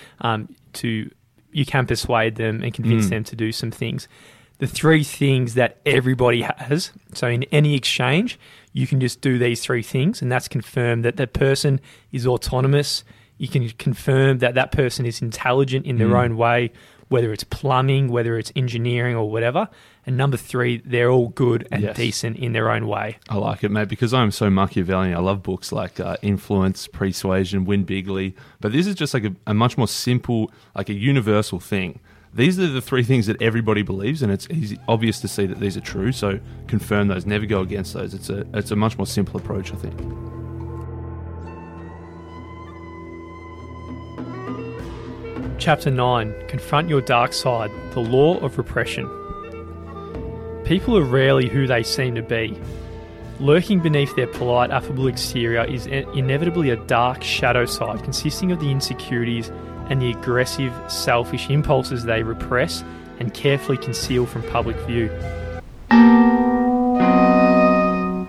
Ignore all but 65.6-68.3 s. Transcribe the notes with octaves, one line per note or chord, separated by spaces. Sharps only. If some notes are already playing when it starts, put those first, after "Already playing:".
A#3 B3 G4 A#4 A5
F#3 C4 D#5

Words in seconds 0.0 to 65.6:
um, to you can persuade them and convince Mm. them to do some things. The three things that everybody has. So in any exchange, you can just do these three things, and that's confirmed that that person is autonomous. You can confirm that that person is intelligent in their Mm. own way, whether it's plumbing, whether it's engineering, or whatever. And number three, they're all good and Yes. decent in their own way. I like it, mate, because I'm so Machiavellian. I love books like uh, Influence, Persuasion, Win Bigly. But this is just like a, a much more simple, like a universal thing. These are the three things that everybody believes, and it's easy, obvious to see that these are true. So confirm those. Never go against those. It's a it's a much more simple approach, I think. Chapter 9 Confront Your Dark Side The Law of Repression. People are rarely who they seem to be. Lurking beneath their polite, affable exterior is inevitably a dark shadow side consisting of the insecurities and the aggressive, selfish impulses they repress and carefully conceal from public view.